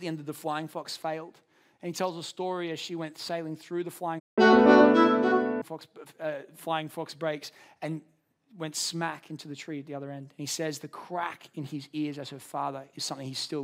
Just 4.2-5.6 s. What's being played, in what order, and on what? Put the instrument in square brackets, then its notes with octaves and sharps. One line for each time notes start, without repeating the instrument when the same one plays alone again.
[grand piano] A3 [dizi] F#4
[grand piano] B3
[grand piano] D4 [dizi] F#4
[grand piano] D4
[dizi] E4
F#4